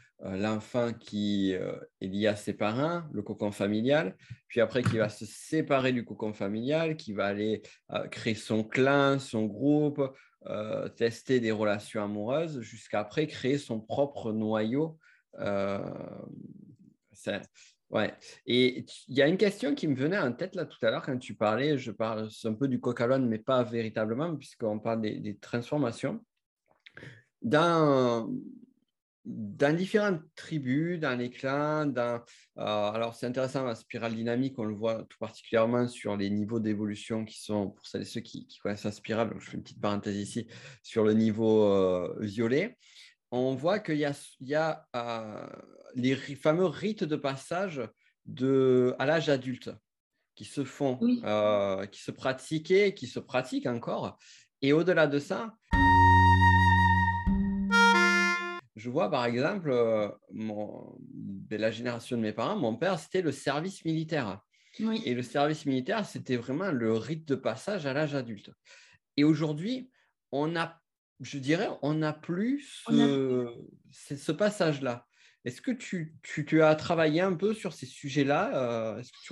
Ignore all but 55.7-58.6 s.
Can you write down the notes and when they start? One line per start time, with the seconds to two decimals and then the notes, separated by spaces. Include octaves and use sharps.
55.73 F#2 A#5
57.27 G3
57.72 A#4
57.94 F4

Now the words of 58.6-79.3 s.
je vois par exemple euh, de la génération de mes parents, mon père, c'était le service militaire. Et le service militaire, c'était vraiment le rite de passage à l'âge adulte. Et aujourd'hui, on a, je dirais, on n'a plus ce passage-là. Est-ce que tu, tu, as travaillé un peu sur ces sujets-là euh, Est-ce que tu